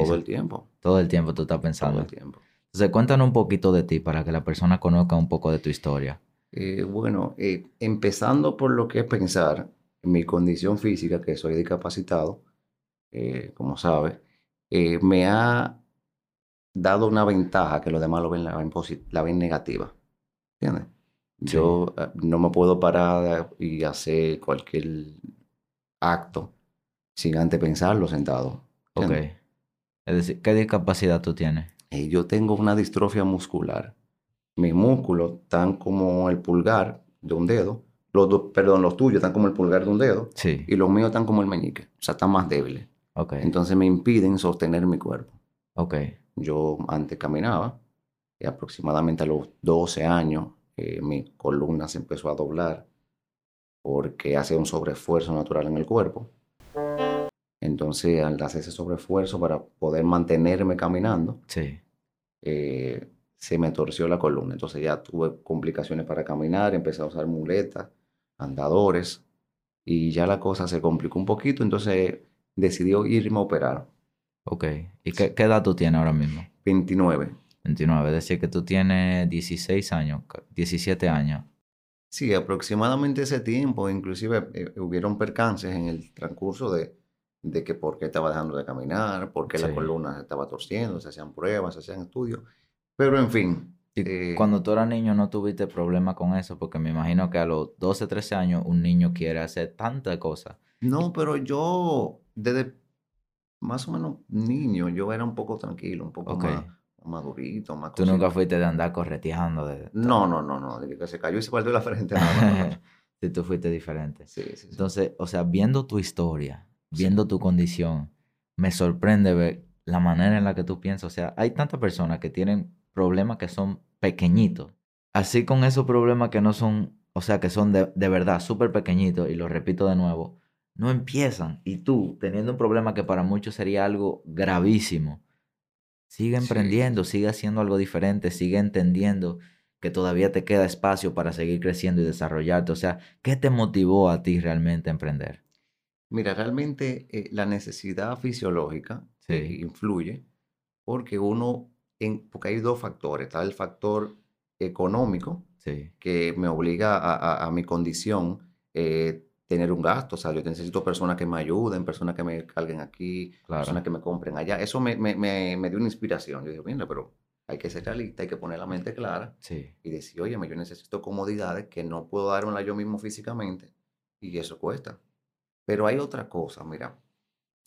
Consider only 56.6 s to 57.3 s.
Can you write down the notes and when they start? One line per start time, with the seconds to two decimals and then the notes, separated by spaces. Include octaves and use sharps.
56.75 D3
56.98 D3 C4